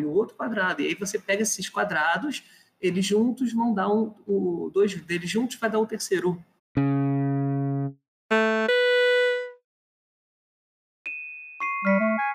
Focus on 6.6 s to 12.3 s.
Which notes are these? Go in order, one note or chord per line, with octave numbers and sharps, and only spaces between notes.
C#3
A3
B4
D#7 E7
C#6 C7 D#7
G3 F6 B6 C#7
A3
G#5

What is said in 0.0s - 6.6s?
o outro quadrado. E aí você pega esses quadrados eles juntos vão dar um, o, dois deles juntos vai dar o terceiro